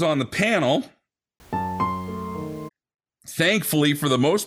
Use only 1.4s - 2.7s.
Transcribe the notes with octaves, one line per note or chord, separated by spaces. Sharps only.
F#2 A5
F#2 C6
A3
D#3